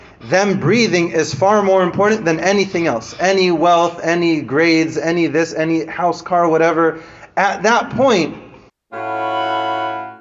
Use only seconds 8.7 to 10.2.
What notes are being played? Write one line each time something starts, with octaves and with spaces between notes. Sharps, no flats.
A2 A3 C#4 F4 F#4 B5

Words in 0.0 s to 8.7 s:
them breathing is far more important than anything else. Any wealth, any grades, any this, any house, car, whatever. At that point,